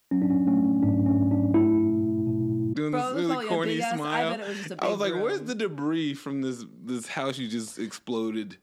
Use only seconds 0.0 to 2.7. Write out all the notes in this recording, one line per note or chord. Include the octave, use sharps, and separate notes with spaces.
F#3 C#4
D4
C#4
A3 C#4
C#4
G#2 D4
C#4
G#2
D4
A3 E4
B2
B2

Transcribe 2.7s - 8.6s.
doing Bro, this really corny smile. I was a I was like, "Where's the debris from this this house you just exploded?"